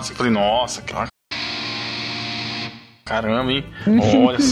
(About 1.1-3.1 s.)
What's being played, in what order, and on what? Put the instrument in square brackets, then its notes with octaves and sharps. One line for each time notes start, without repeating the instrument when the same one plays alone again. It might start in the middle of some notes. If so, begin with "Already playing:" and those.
[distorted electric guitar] D2 A#2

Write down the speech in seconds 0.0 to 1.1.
Eu falei, nossa, que